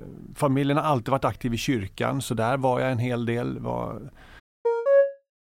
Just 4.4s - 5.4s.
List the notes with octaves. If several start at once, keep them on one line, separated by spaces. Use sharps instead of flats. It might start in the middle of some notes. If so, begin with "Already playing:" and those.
A#4
C#5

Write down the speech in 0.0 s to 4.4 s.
familjen har alltid varit aktiv i kyrkan så där var jag en hel del. Var,